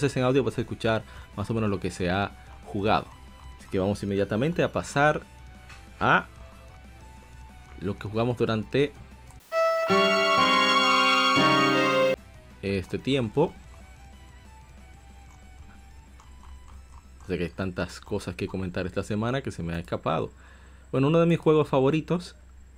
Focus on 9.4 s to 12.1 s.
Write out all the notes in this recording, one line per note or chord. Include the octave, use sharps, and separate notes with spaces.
E5
G3 D4 E5 C#6 F6
G#3 C4 D#4 C6
G5 C6 D#6
C#3 G3 G#3 D#4
C5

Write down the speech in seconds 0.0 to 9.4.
haces en audio vas a escuchar más o menos lo que se ha jugado. Así que vamos inmediatamente a pasar a lo que jugamos durante